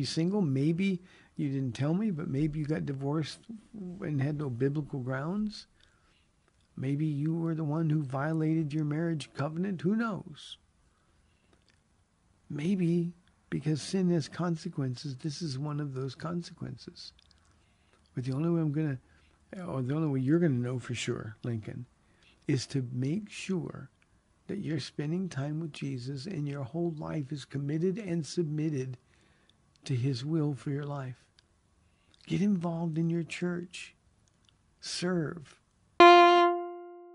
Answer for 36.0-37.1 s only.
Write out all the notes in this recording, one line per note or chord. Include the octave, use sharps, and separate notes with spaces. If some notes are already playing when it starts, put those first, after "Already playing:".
Already playing: F4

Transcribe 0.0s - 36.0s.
single, maybe you didn't tell me, but maybe you got divorced and had no biblical grounds. Maybe you were the one who violated your marriage covenant. Who knows? Maybe because sin has consequences, this is one of those consequences. But the only way I'm going to, or the only way you're going to know for sure, Lincoln, is to make sure that you're spending time with Jesus and your whole life is committed and submitted to his will for your life. Get involved in your church. Serve.